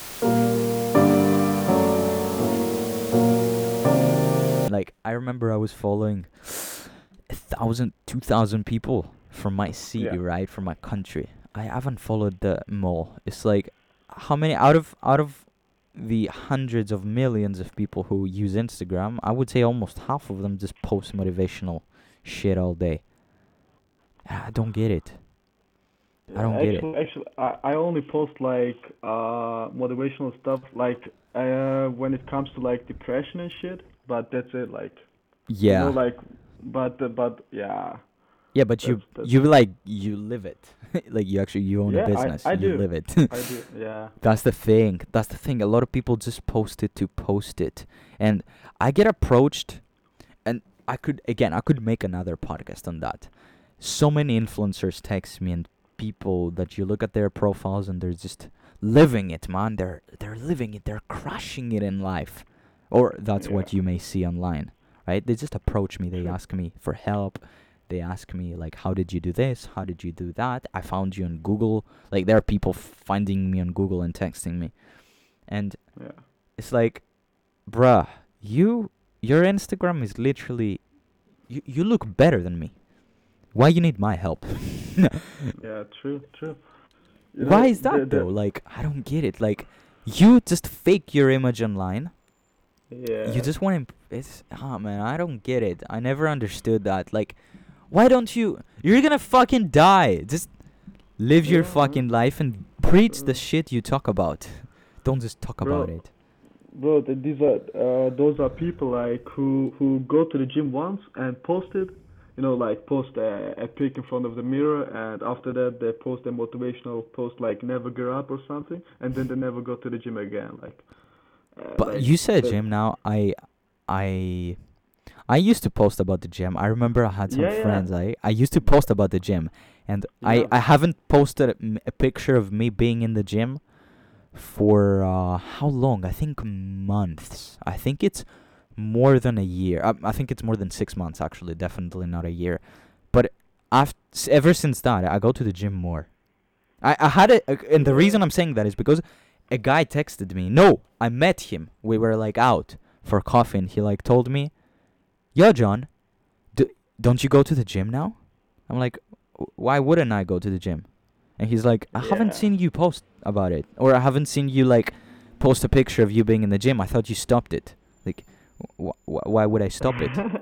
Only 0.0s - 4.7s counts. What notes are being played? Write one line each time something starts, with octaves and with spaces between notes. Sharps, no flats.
A#2 G3 A#3
G2 D3 G3 A#3 D5
F#2 F#3 A3
A2 F#3 A#3
A#2 F#3 A#3
C3 D#3 F#3 A#3 D5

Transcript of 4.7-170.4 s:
Like I remember I was following a thousand, two thousand people from my city, Yeah. right, from my country. I haven't followed the mall. It's like how many out of out of the hundreds of millions of people who use Instagram, I would say almost half of them just post motivational shit all day. I don't get it. I don't get it. actually, Actually, I, I only post like uh motivational stuff like uh when it comes to like depression and shit. But that's it. Like Yeah. You know, like, but uh, but yeah. Yeah, but you That's- that's- you like you live it. like you actually you own Yeah, a I- business. I you do. live it. I do. Yeah. That's the thing. That's the thing. A lot of people just post it to post it. And I get approached I could again, I could make another podcast on that. So many influencers text me and people that you look at their profiles and they're just living it, man. They're they're living it. They're crushing it in life. Or that's what you may see online, right? They just approach me, they ask me for help. They ask me like how did you do this? How did you do that? I found you on Google. Like there are people finding me on Google and texting me. And Yeah. it's like, bruh, you your Instagram is literally you, you look better than me. Why you need my help? Yeah. True. True. You Why know, is that the- the- though? Like I don't get it. Like you just fake your image online. Yeah. You just want to it's ah man, I don't get it. I never understood that. Like why don't you you're to fucking die. Just live your fucking life and preach the Uh, shit you talk about. Don't just talk Bro, about it. Bro, these are uh, those are people like who who go to the gym once and post it, you know, like post a, a pic in front of the mirror, and after that they post a motivational post like "never give up" or something, and then they never go to the gym again. Like, uh, But like, you said that- gym now. I, I, I used to post about the gym. I remember I had some Yeah, yeah. friends. I I used to post about the gym, and I Yeah. I haven't posted a picture of me being in the gym for uh how long? I think months. I think it's more than a year. I, I think it's more than six months actually. Definitely not a year. But after ever since that, I go to the gym more. I I had it, and the reason I'm saying that is because a guy texted me. No, I met him. We were like out for coffee, and he like told me, "Yo, John, d- don't you go to the gym now?" I'm like, "Why wouldn't I go to the gym?" And he's like, "I haven't seen you post about it, or I haven't seen you like post a picture of you being in the gym. I thought you stopped it. Like, wh- wh- why would I stop it?